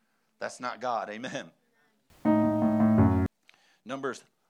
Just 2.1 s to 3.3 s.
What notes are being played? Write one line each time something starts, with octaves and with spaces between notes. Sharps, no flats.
A2 D#4
A2
A2
A2
F#2